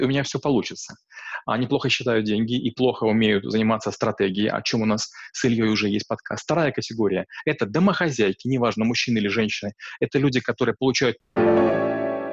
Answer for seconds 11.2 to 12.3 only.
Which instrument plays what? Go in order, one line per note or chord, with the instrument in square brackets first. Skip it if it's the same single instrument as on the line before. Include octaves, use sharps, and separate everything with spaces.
[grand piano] A2 F3 A3 [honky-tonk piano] G3 G4
[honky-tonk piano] D4 D5
C#4 C#5
E3 E4